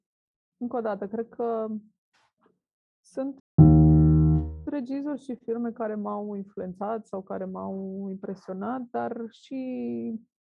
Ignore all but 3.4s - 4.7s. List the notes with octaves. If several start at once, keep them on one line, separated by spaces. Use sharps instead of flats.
D#2